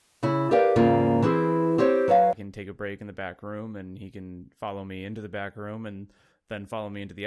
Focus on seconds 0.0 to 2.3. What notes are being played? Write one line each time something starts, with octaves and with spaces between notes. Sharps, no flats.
C#3 E4
G4 A#4 B4 D5 F5 G5
E2 G#2 C#3 A#3 F4 A#4
E3 C4 E4 G#4
C4 G4 C5 C#5
F#3 B4 C#5 F5